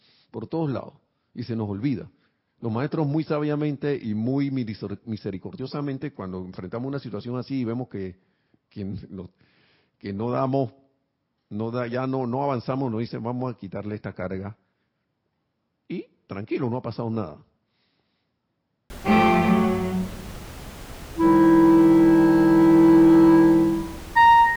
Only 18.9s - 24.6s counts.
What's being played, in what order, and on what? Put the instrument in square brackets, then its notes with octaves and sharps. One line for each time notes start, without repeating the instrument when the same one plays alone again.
[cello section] G2 F3 A3 G4
F#3
[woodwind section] D#3 F3 G3 D#4 E4
[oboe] A#5